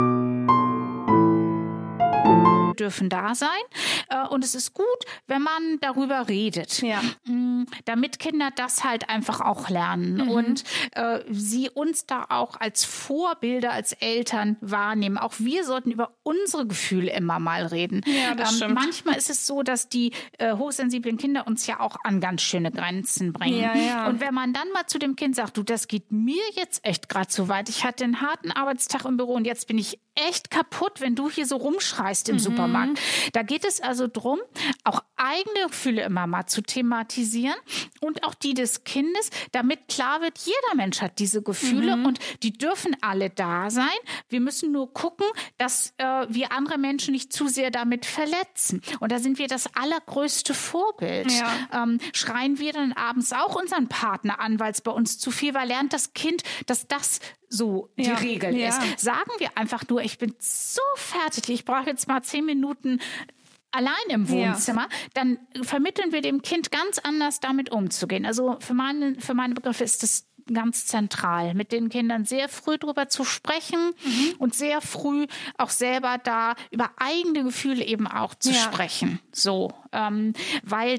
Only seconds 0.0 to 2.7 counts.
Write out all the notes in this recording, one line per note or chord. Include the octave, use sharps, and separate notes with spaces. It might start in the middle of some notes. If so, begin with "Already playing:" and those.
Already playing: B2 D6
C6
A2 E3 B5
F5
G#5
A2 F3 A5
C6